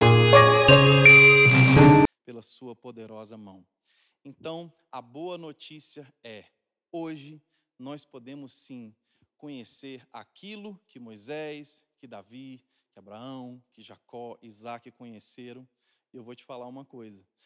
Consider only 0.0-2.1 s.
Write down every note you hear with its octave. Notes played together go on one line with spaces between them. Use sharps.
A#2 G#4
C#5 D6 A#6
C#3 C5 C#5 F7
D7
B1 C3
D3 D4 D#4 G#4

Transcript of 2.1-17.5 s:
pela sua poderosa mão. Então, a boa notícia é: hoje nós podemos sim conhecer aquilo que Moisés, que Davi, que Abraão, que Jacó, Isaac conheceram. Eu vou te falar uma coisa: